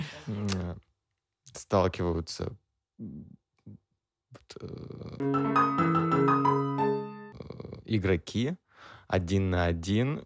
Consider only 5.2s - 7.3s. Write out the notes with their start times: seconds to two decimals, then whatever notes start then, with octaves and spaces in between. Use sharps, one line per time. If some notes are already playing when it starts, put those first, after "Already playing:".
Already playing: C#3
5.34 E6
5.44 A3
5.56 D#6
5.78 E3 E6
5.95 E6
6.12 C#3 E6
6.28 D#6
6.45 C#3 B5
6.78 G#3 A5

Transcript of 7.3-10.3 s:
игроки один на один.